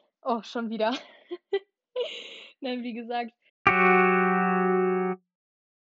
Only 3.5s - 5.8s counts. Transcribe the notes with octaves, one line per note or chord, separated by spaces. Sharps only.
F#3 F#4 G4